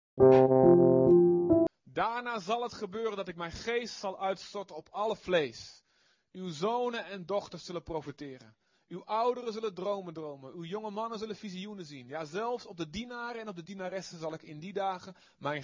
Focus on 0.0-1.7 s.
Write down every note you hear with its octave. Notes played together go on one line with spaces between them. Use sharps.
C3 G4
C3
F3
C3
F3
E4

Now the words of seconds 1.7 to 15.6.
Daarna zal het gebeuren dat ik mijn geest zal uitstorten op alle vlees. Uw zonen en dochters zullen profeteren. Uw ouderen zullen dromen dromen. Uw jonge mannen zullen visioenen zien. Ja, zelfs op de dienaren en op de dienaressen zal ik in die dagen mijn